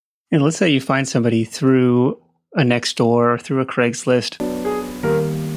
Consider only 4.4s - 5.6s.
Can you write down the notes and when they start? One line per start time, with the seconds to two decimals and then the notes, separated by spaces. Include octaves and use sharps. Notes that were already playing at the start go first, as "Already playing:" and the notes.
Already playing: F#3 B3 D4
4.65 G#4
5.03 D#3 G3 A#3 A#4